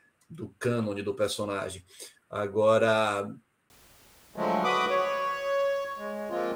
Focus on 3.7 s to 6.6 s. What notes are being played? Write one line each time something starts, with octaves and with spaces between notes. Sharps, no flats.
D3 F3 F#3 G#3 A3
F#4 B4 B5 D6 D#6
C#5
G#3
F3 G#3 A#3 C4 F4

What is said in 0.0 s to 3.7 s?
do cânone do personagem. Agora,